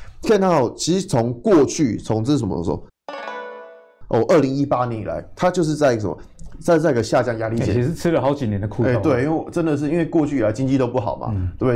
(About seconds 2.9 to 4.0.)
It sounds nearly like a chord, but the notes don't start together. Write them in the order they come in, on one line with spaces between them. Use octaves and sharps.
D4 C#5 A#3 A3 B4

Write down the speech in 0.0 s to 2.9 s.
看到其实从过去从这是什么时候？